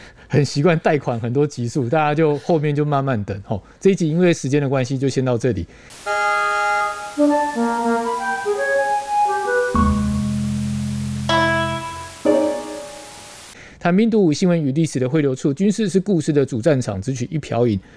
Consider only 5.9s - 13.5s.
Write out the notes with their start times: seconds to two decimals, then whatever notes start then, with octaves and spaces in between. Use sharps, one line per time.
6.06 G#4 D#5 F6
7.17 D4
7.29 A5
7.55 A#3
7.83 A#3
8.05 B5
8.19 G5
8.45 G#4
8.57 C#5
8.77 G#5
8.98 G#5
9.27 G4
9.46 B4
9.74 F1 D#2 G#3 C#6
11.29 E4
12.25 D#4 G#4 C#5 D5